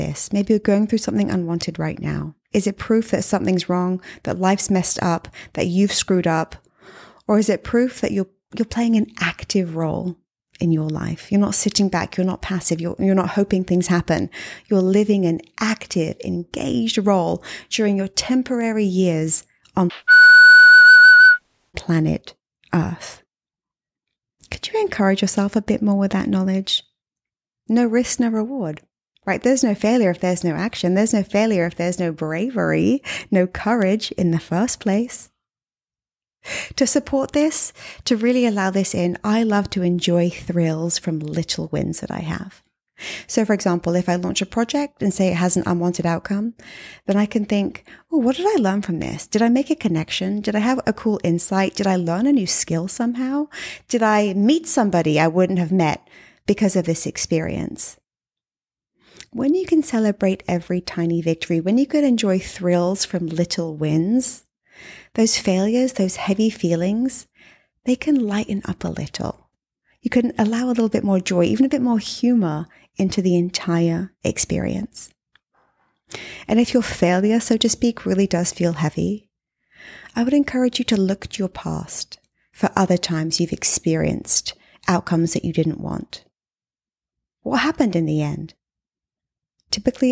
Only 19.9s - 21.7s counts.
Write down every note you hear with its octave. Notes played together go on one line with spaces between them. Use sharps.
F#6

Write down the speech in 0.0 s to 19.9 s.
this. Maybe you're going through something unwanted right now. Is it proof that something's wrong, that life's messed up, that you've screwed up? Or is it proof that you're, you're playing an active role in your life. You're not sitting back. You're not passive. You're, you're not hoping things happen. You're living an active, engaged role during your temporary years on